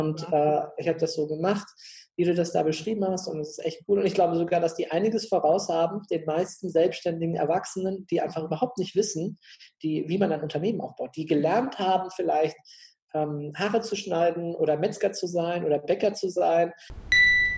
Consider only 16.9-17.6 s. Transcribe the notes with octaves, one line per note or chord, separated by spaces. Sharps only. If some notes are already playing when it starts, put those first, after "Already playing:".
B6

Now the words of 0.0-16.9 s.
und äh, ich habe das so gemacht, wie du das da beschrieben hast. Und es ist echt cool. Und ich glaube sogar, dass die einiges voraus haben, den meisten selbstständigen Erwachsenen, die einfach überhaupt nicht wissen, die, wie man ein Unternehmen aufbaut, die gelernt haben vielleicht, ähm, Haare zu schneiden oder Metzger zu sein oder Bäcker zu sein,